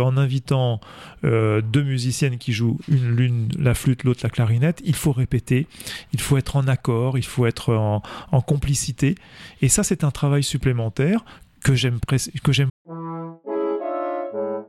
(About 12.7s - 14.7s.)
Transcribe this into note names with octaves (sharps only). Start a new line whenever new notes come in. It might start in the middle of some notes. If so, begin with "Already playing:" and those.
E3
G#3 A3 C#4 E4 G#4
D4 D#4 F4 C#5 D#5 E5
A2 G#3 C#5